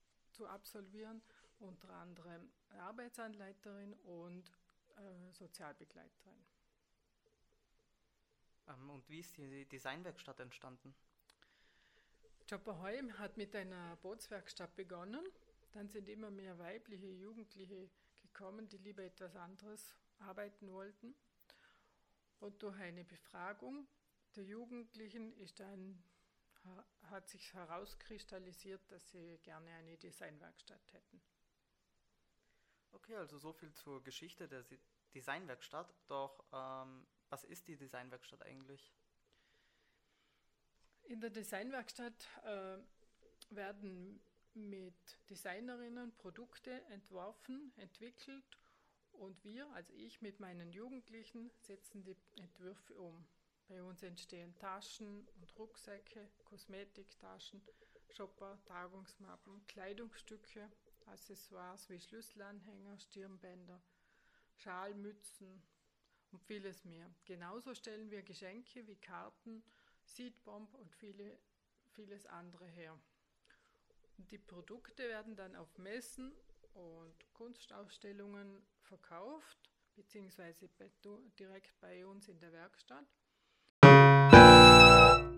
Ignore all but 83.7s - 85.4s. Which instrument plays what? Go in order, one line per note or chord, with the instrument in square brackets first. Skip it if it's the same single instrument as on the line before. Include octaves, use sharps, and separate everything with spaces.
[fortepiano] C#3
[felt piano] A#1 [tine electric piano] B4 G5 G#5 [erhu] E6